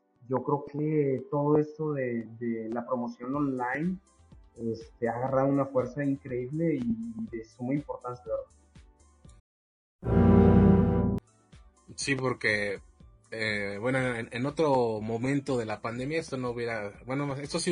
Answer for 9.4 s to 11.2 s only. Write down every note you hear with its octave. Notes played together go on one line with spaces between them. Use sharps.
A#1 F#2 E3 G3 A#3 B3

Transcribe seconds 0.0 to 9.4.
yo creo que todo esto de, de la promoción online este, ha agarrado una fuerza increíble y de suma importancia, ¿verdad?